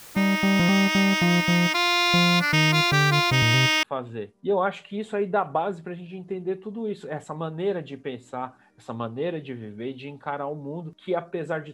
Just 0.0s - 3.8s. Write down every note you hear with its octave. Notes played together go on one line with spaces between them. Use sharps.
G3 D#4
G3
F3
G3
G3
F3
F3
F4
F3
D4
D#3 D#4
F4
D3 G4
F4
C3 D#4
A#2
C3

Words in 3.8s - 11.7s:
fazer. E eu acho que isso aí dá base para a gente entender tudo isso, essa maneira de pensar, essa maneira de viver e de encarar o mundo, que apesar de